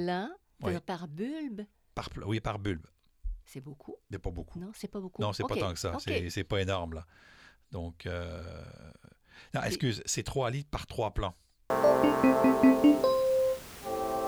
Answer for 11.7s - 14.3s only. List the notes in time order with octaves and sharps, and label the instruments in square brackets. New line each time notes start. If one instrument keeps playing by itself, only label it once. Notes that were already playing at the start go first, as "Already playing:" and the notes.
Already playing: [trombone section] C2 C3 A3
[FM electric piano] D5
D4
C4
C4
C4
D4
C5
[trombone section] A2 A3 C4 G4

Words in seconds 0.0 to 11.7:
plan, Oui. par bulbe? Par, oui, par bulbe, C'est beaucoup? mais pas beaucoup. Non, c'est pas beaucoup. Non, c'est OK, pas tant que ça. OK. C'est- C'est pas énorme, là. Donc, euh, non, excuse, c'est 3 litres par 3 plans.